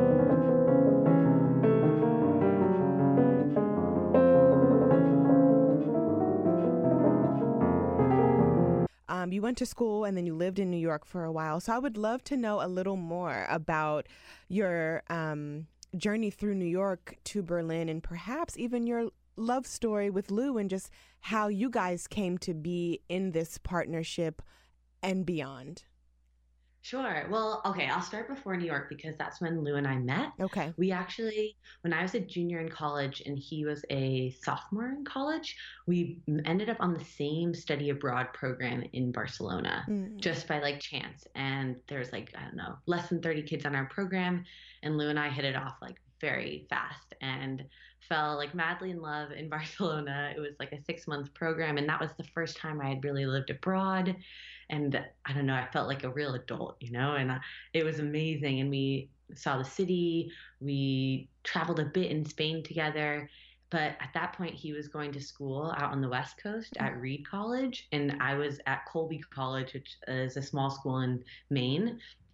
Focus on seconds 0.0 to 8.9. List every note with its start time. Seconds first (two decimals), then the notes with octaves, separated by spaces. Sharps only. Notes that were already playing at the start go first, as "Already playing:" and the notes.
Already playing: E2 C3 G3 B3 C4
0.10 D#3
0.19 C#4
0.29 E3 C4
0.49 B3
0.67 C#3 C#4
0.87 G#3
1.06 E3 C#4
1.25 C3
1.45 C3
1.63 A3
1.83 D#3
2.02 A#3
2.22 G2
2.41 G3
2.61 F#3
2.80 C#3
2.99 C#3
3.17 B3
3.38 D3
3.56 G#3
3.76 F2
3.95 F3
4.14 F3 C4
4.34 C#3
4.52 C#3 C4
4.62 B3
4.71 A3 C4
4.81 C4
4.91 E3 C#4
5.11 C#3
5.25 C#4
5.29 C#3 C4
5.49 A3
5.68 D#3 D4
5.88 A#3
5.94 E4
6.07 G#2
6.20 F#4
6.26 G3
6.45 F3 E4
6.64 B3
6.84 C3 E4
6.91 D#4
6.99 D4
7.04 G#3 D#4
7.22 C#3 E4
7.41 A#3
7.60 F2 A4
7.80 F3
7.99 C3 G#4
8.10 G4
8.18 A#3 G#4
8.39 E2
8.57 F3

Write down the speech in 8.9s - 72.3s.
um, you went to school and then you lived in New York for a while. So I would love to know a little more about your um, journey through New York to Berlin and perhaps even your love story with Lou and just how you guys came to be in this partnership and beyond. Sure. Well, okay, I'll start before New York because that's when Lou and I met. Okay. We actually, when I was a junior in college and he was a sophomore in college, we ended up on the same study abroad program in Barcelona mm. just by like chance. And there's like, I don't know, less than 30 kids on our program. And Lou and I hit it off like very fast and fell like madly in love in Barcelona. It was like a six month program, and that was the first time I had really lived abroad. And I don't know, I felt like a real adult, you know, and uh, it was amazing. And we saw the city, we traveled a bit in Spain together. But at that point, he was going to school out on the West Coast at Reed College, and I was at Colby College, which is a small school in Maine.